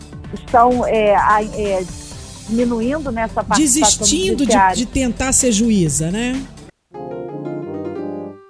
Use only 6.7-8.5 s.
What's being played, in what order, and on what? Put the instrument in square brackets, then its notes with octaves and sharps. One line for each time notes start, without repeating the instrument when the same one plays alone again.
[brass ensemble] D2 C3 F3 C4 F4 [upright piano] G#4
[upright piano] A#4
[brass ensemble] D3 F3 G#3 C4 D#4 [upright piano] G#4
[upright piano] F4
[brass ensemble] G2 D#3 G3 [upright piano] F4
[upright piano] D#4
F4
[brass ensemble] G2 F3 G#3 D4 [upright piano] G4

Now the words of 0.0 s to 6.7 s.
estão é, é, diminuindo nessa participação Desistindo de, de tentar ser juíza, né?